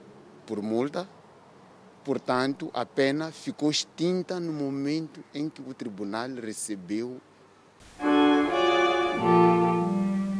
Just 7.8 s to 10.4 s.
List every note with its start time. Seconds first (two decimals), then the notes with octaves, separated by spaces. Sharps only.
8.00 D4 F#4 A4 G#5 C6
8.48 F4 F#4 G#4 C#5 D5
9.17 A#2 F3 F4 G4 A4
9.81 G3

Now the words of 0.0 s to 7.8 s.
por multa, portanto, a pena ficou extinta no momento em que o tribunal recebeu